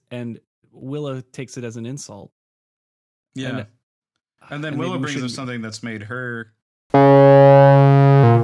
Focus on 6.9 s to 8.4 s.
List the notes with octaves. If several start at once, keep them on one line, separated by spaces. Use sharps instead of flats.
C#3
A#2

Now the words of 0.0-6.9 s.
and Willow takes it as an insult. yeah And- and, then and willow brings up something that's made her